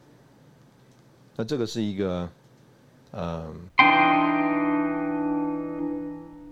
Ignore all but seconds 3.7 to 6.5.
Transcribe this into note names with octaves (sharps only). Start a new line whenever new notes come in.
E3 D4 D#4 G5 C6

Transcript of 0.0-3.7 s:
那这个是一个呃